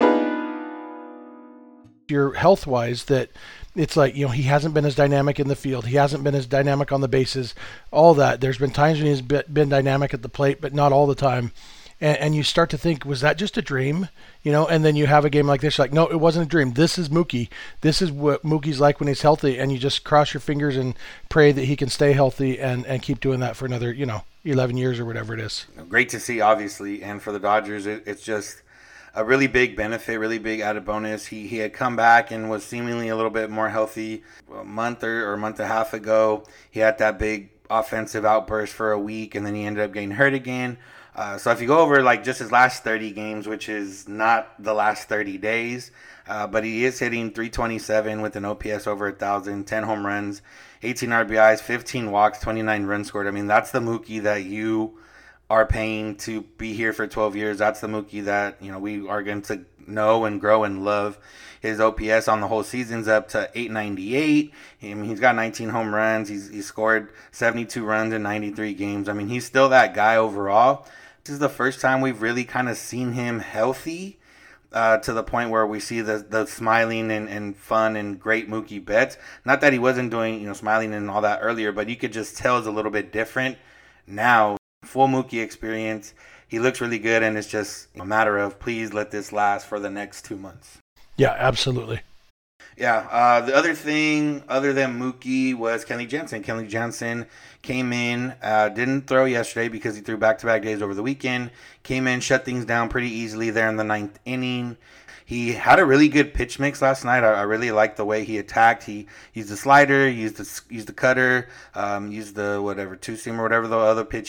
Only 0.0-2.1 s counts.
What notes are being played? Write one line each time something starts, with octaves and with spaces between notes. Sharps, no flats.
B3 D4 D#4 F4 G#4 B4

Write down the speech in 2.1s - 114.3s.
year health wise that it's like you know he hasn't been as dynamic in the field he hasn't been as dynamic on the bases all that there's been times when he's been dynamic at the plate but not all the time and, and, you start to think, was that just a dream? You know, and then you have a game like this, like, no, it wasn't a dream. This is Mookie. This is what Mookie's like when he's healthy, and you just cross your fingers and pray that he can stay healthy and and keep doing that for another, you know, 11 years or whatever it is. Great to see, obviously, and for the Dodgers, it, it's just a really big benefit, really big added bonus. He he had come back and was seemingly a little bit more healthy a month or, or a month and a half ago. He had that big offensive outburst for a week, and then he ended up getting hurt again. Uh, so if you go over like just his last 30 games, which is not the last 30 days, uh, but he is hitting 327 with an OPS over a thousand, 10 home runs, 18 RBIs, 15 walks, 29 runs scored. I mean, that's the Mookie that you are paying to be here for 12 years. That's the Mookie that you know we are going to know and grow and love. His OPS on the whole season's up to 898. I mean, he's got 19 home runs. He's, he's scored 72 runs in 93 games. I mean, he's still that guy overall. This is the first time we've really kind of seen him healthy uh, to the point where we see the the smiling and, and fun and great Mookie Betts. Not that he wasn't doing you know smiling and all that earlier, but you could just tell it's a little bit different now. Full Mookie experience. He looks really good, and it's just a matter of please let this last for the next two months. Yeah, absolutely. Yeah. Uh, the other thing, other than Mookie, was Kenley Jansen. Kenley Jansen came in, uh, didn't throw yesterday because he threw back to back days over the weekend. Came in, shut things down pretty easily there in the ninth inning. He had a really good pitch mix last night. I, I really liked the way he attacked. He used the slider, used the used the cutter, um, used the whatever two seam or whatever the other pitch